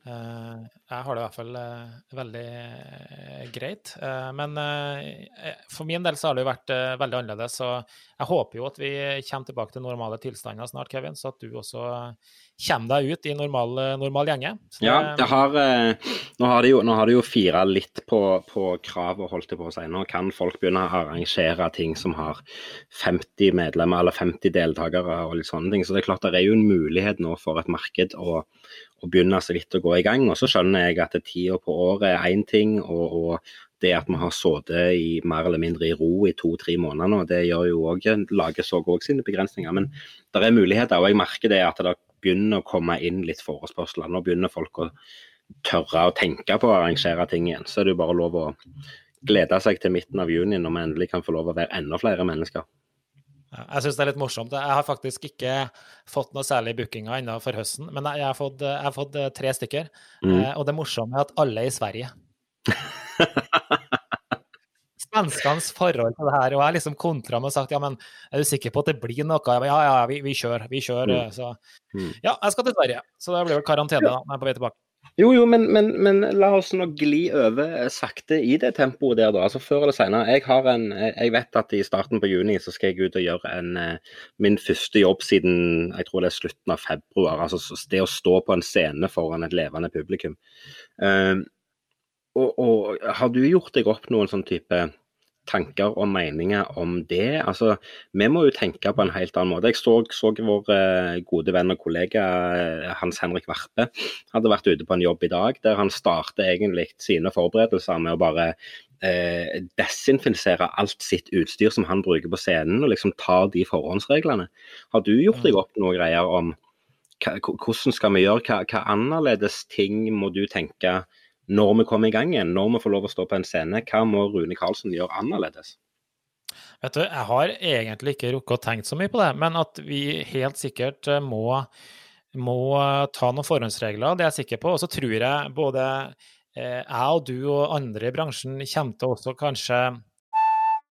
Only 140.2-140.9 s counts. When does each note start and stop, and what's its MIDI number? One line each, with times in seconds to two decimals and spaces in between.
140.34 140.75 81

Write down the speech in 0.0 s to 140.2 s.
Uh, jeg har det i hvert fall uh, veldig uh, greit. men for min del så har det jo vært veldig annerledes. Så jeg håper jo at vi kommer tilbake til normale tilstander snart, Kevin. Så at du også kommer deg ut i normal, normal gjenge. Så, ja, det har, nå har de jo, nå jo fira litt på, på kravet, holdt jeg på å si. Nå kan folk begynne å arrangere ting som har 50 medlemmer eller 50 deltakere og litt sånne ting. Så det er klart det er jo en mulighet nå for et marked. å å begynne så litt å gå i gang. Og så skjønner jeg at tida på året er én ting, og, og, det at vi har sittet i mer eller mindre i ro i to-tre måneder nå, det gjør jo òg lager så òg sine begrensninger. Men det er muligheter, og jeg merker det at det begynner å komme inn litt forespørsler. Nå begynner folk å tørre å tenke på å arrangere ting igjen. Så er det jo bare lov å glede seg til midten av juni, når vi endelig kan få lov å være enda flere mennesker. Jeg syns det er litt morsomt. Jeg har faktisk ikke fått noe særlig bookinger ennå for høsten, men jeg har fått, jeg har fått eh, tre stykker. Mm. Eh, og det morsomme er at alle er i Sverige. Svenskenes forhold til det her, og jeg liksom kontra med og sagt ja, men er du sikker på at det blir noe? Ja, ja, vi, vi kjører. Vi kjører. Mm. Så mm. ja, jeg skal til Sverige. Så det blir vel karantene da, når jeg er på vei tilbake. Jo, jo, men, men, men, la oss nå gli over sakte i det tempoet der, da. Altså Før eller senere. Jeg, har en, jeg vet at i starten på juni så skal jeg ut og gjøre en, eh, min første jobb siden jeg tror det er slutten av februar. Altså det å stå på en scene foran et levende publikum. Uh, og, og, har du gjort deg opp noen sånn type tanker og meninger om det? Altså, Vi må jo tenke på en helt annen måte. Jeg så, så vår eh, gode venn og kollega eh, Hans Henrik Verpe hadde vært ute på en jobb i dag der han startet egentlig sine forberedelser med å bare eh, desinfisere alt sitt utstyr som han bruker på scenen, og liksom ta de forhåndsreglene. Har du gjort deg opp noen greier om hva, hvordan skal vi gjøre, hva, hva annerledes ting må du tenke? Når vi kommer i gang igjen, når vi får lov å stå på en scene, hva må Rune Karlsen gjøre annerledes? Vet du, Jeg har egentlig ikke rukket å tenke så mye på det, men at vi helt sikkert eh, må, må ta noen forhåndsregler, det er jeg sikker på. Og så tror jeg både eh, jeg og du og andre i bransjen kommer til også kanskje